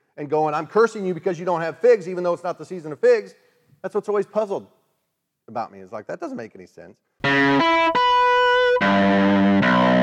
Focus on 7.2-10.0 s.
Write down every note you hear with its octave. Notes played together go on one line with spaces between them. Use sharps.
C#3
E4
B4
G2
B1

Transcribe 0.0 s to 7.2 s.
and going, I'm cursing you because you don't have figs, even though it's not the season of figs. That's what's always puzzled about me. Is like, that doesn't make any sense.